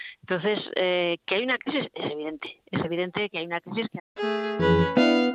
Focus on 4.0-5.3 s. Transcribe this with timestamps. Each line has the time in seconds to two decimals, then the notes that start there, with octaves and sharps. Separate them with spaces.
4.17 A3 G#4
4.59 F2 E3 C#4 G#4 B4
4.97 B3 D4 E4 F5